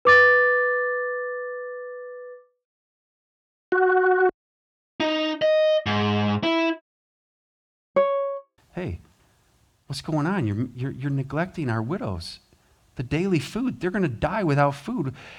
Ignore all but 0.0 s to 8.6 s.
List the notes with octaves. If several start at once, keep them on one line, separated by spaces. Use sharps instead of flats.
B4 D6 A6
F#4
D#4
D#5
G#2
E4
C#5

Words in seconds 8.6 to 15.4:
Hey, what's going on? You're, you're, you're neglecting our widows. The daily food, they're going to die without food.